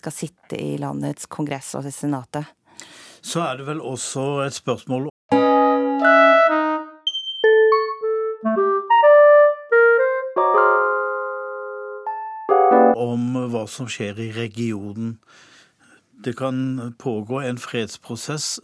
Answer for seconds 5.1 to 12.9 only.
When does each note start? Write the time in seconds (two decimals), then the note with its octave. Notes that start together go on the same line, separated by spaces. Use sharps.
5.32 C#4 B4 D#5 G#5
6.02 D#5 E5 F#6
6.49 D#4
7.07 G7
7.44 A4
7.72 C#6
8.02 A4
8.44 A3
8.57 G4
8.90 A#5
9.03 D5
9.72 A#4
9.99 C5
10.36 F#4 C5 C#5 D#5 A#5 D6
10.54 G#4 C5 C6 F6
12.07 A5
12.49 G4 G#4 B4 C#5 F5 F#5
12.71 A#3 C#4 E4 B4 D5 G5